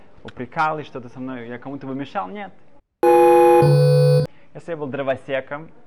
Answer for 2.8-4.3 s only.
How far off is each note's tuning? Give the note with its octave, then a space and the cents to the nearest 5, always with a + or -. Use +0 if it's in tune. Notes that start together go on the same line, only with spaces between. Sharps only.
F4 +0 B4 +0 G#5 +0
D3 -25 B4 +20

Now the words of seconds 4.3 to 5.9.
Если я был дровосеком,